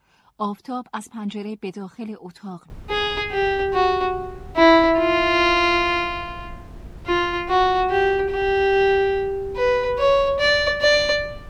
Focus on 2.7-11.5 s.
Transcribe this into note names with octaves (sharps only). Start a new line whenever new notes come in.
G#4
G4
F#4
E4
F4
F4
F#4
G4
G4
B4
C#5
D5
D5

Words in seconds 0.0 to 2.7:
آفتاب از پنجره به داخل اتاق